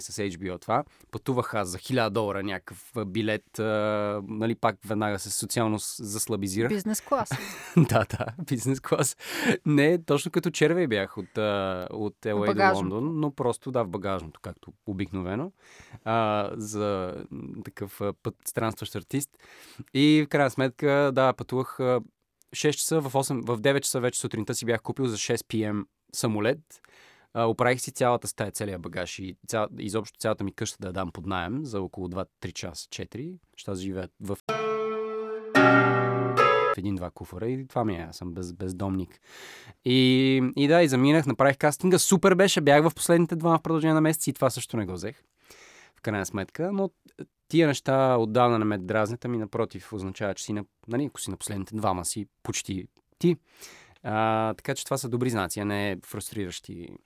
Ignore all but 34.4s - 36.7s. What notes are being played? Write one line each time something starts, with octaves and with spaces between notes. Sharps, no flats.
A3
B2 G3 C#4 F#4 D#5
G#4 A4 B4 C#5